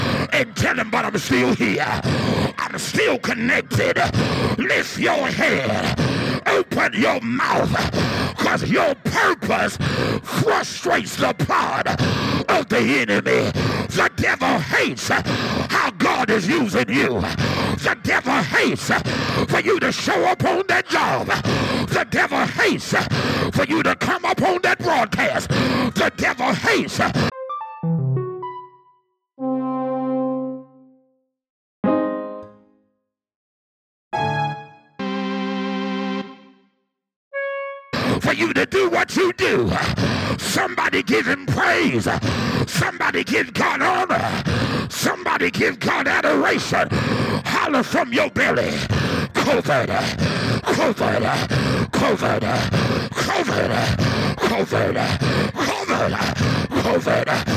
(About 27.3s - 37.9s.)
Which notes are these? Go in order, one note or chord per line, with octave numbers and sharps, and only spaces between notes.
C5
D6
A5
E3
C3
F#4
B5
C#3 C4
G#3 C4 D#4
A2 D3 E5 F#5 G#5 A5
G3 C4
C#5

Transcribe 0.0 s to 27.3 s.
and tell him, but I'm still here. I'm still connected. Lift your head. Open your mouth. Because your purpose frustrates the plot of the enemy. The devil hates how God is using you. The devil hates for you to show up on that job. The devil hates for you to come up on that broadcast. The devil hates